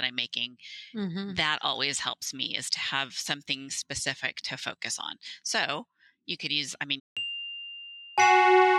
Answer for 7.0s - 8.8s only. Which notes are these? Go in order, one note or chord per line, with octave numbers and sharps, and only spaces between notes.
F7
F#4 G#5 C7 E7